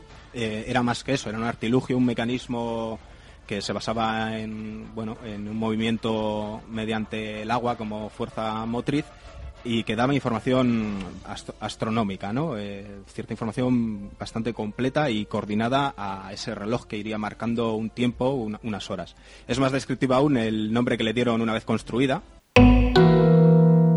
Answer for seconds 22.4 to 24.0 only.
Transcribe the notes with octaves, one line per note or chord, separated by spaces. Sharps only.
G#1 B3
E3 A#3 F#4